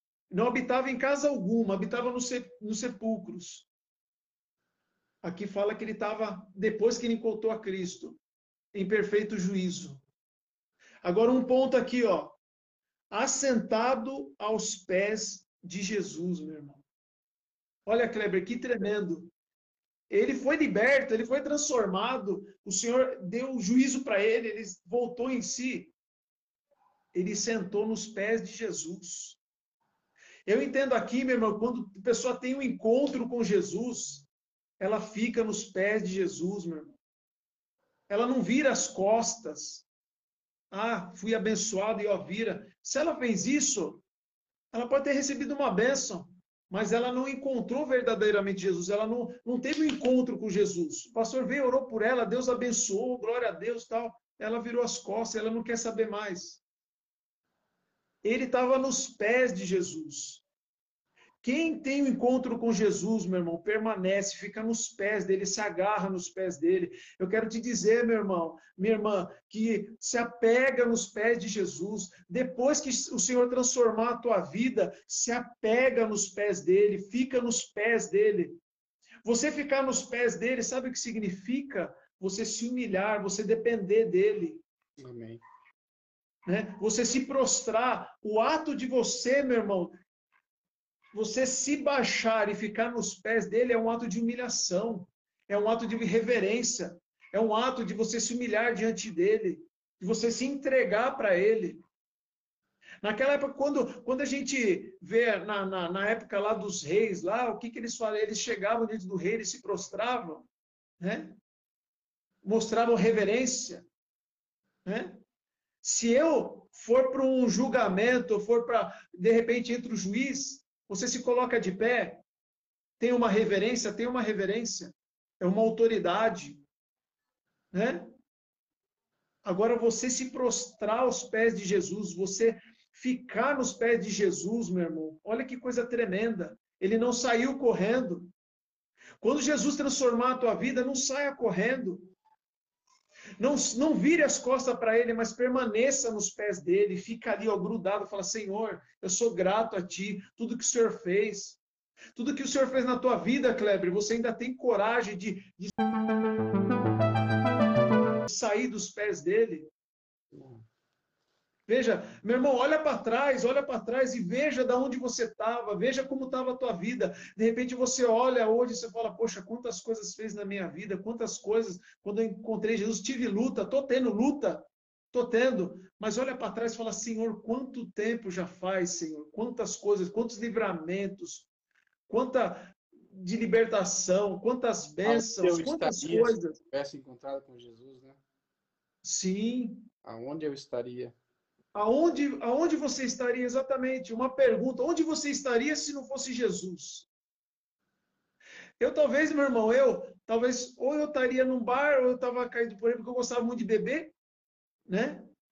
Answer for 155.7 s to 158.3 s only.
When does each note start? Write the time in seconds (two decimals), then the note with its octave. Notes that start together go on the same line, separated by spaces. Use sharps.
155.78 A3 G5
155.93 A3
156.08 A3 G5
156.23 A3
156.38 A2
156.53 G3
156.69 B3
156.84 A2
156.99 A2 E5
157.15 A2 G5
157.29 A2 G5
157.44 B3 E5
157.60 A3 D5
157.75 B2 D5
157.90 A3 B4
158.05 A3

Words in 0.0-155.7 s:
não habitava em casa alguma, habitava nos sepulcros. Aqui fala que ele estava, depois que ele encontrou a Cristo, em perfeito juízo. Agora, um ponto aqui, ó. Assentado aos pés de Jesus, meu irmão. Olha, Kleber, que tremendo. Ele foi liberto, ele foi transformado. O Senhor deu juízo para ele, ele voltou em si. Ele sentou nos pés de Jesus. Eu entendo aqui, meu irmão, quando a pessoa tem um encontro com Jesus, ela fica nos pés de Jesus, meu irmão. Ela não vira as costas. Ah, fui abençoado e ó, vira. Se ela fez isso, ela pode ter recebido uma bênção, mas ela não encontrou verdadeiramente Jesus. Ela não, não teve um encontro com Jesus. O pastor veio, orou por ela, Deus abençoou, glória a Deus tal. Ela virou as costas, ela não quer saber mais. Ele estava nos pés de Jesus. Quem tem o um encontro com Jesus, meu irmão, permanece, fica nos pés dele, se agarra nos pés dele. Eu quero te dizer, meu irmão, minha irmã, que se apega nos pés de Jesus. Depois que o Senhor transformar a tua vida, se apega nos pés dele, fica nos pés dele. Você ficar nos pés dele, sabe o que significa? Você se humilhar, você depender dele. Amém. Né? Você se prostrar, o ato de você, meu irmão, você se baixar e ficar nos pés dele é um ato de humilhação, é um ato de reverência, é um ato de você se humilhar diante dele, de você se entregar para ele. Naquela época, quando, quando a gente vê na, na, na, época lá dos reis, lá, o que, que eles faziam? Eles chegavam diante do rei, eles se prostravam, né? mostravam reverência. Né? Se eu for para um julgamento, for para, de repente, entre o juiz, você se coloca de pé, tem uma reverência, tem uma reverência, é uma autoridade, né? Agora você se prostrar aos pés de Jesus, você ficar nos pés de Jesus, meu irmão. Olha que coisa tremenda. Ele não saiu correndo. Quando Jesus transformar a tua vida, não saia correndo. Não, não vire as costas para ele, mas permaneça nos pés dele. Fica ali, ó, grudado. Fala, Senhor, eu sou grato a ti. Tudo que o Senhor fez. Tudo que o Senhor fez na tua vida, Kleber, você ainda tem coragem de, de